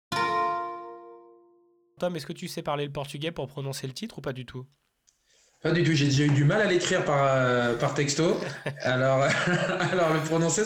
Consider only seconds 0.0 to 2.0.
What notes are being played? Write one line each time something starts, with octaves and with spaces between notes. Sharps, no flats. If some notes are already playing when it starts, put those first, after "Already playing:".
F4 A#4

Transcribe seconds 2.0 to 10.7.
Tom, est-ce que tu sais parler le portugais pour prononcer le titre ou pas du tout? Pas du tout, j'ai déjà eu du mal à l'écrire par, euh, par texto. Alors, alors le prononcer,